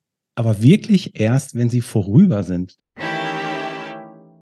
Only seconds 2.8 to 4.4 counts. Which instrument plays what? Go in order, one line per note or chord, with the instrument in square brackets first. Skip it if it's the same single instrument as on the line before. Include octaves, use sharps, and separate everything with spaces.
[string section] D#3 E3 A3 C#4 E4 G4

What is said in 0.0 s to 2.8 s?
aber wirklich erst, wenn sie vorüber sind.